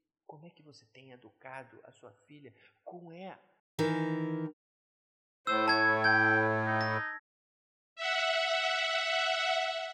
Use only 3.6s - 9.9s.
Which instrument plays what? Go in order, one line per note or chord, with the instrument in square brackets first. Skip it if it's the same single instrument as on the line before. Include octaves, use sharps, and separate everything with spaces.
[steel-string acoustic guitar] D#3 E3 A#4
[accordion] A2 [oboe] C5 [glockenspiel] E6
[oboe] C#5 [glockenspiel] A5 G#6
[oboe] G5 [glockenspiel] G#6
[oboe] D#4
[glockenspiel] A#6
[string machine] E5 F#5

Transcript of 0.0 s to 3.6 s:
como é que você tem educado a sua filha? Qual é,